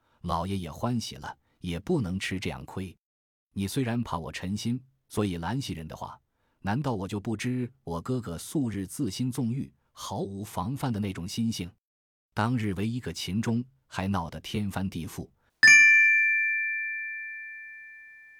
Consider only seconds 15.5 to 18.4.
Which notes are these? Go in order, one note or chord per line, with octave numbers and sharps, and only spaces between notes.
A6 D7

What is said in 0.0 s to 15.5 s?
老爷也欢喜了，也不能吃这样亏。你虽然怕我沉心，所以拦袭人的话，难道我就不知我哥哥素日自心纵欲，毫无防范的那种心性？当日为一个秦钟，还闹得天翻地覆，